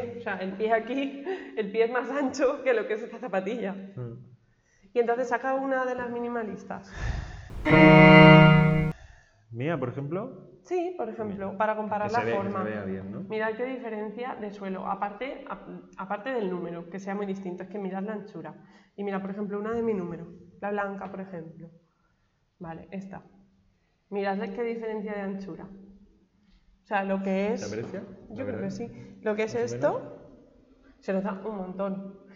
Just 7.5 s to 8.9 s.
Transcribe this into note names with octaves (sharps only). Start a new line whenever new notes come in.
D#3 F#3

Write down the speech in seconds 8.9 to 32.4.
Mía, por ejemplo, Sí, por ejemplo, para comparar Que la ve- que forma. se vea bien, ¿no? Mirad qué diferencia de suelo, aparte, a- aparte del número, que sea muy distinto, es que mirad la anchura. Y mira, por ejemplo, una de mi número, la blanca, por ejemplo. Vale, esta. Mirad qué diferencia de anchura. O sea, lo que es... ¿Se aprecia? La Yo creo que sí. Lo que es esto, se nota un montón.